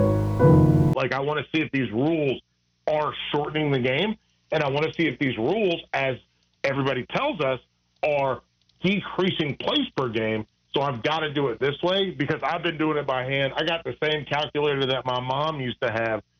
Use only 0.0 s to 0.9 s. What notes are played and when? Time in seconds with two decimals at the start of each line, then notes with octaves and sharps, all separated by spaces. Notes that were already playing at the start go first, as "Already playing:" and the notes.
Already playing: G#1 G#2 D#3 B4 C#5
0.39 F#1 F2 D#3 B4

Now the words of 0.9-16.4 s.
Like I want to see if these rules are shortening the game, and I want to see if these rules, as everybody tells us, are decreasing plays per game. So I've got to do it this way because I've been doing it by hand. I got the same calculator that my mom used to have